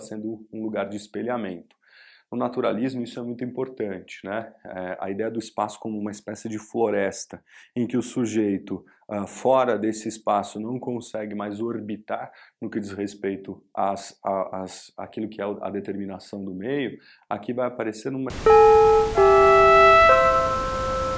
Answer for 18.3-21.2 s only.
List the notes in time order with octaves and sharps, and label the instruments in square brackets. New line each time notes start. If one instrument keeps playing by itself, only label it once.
[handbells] A4 G#5
[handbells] G4 G#5 [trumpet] E5
[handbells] C5 E6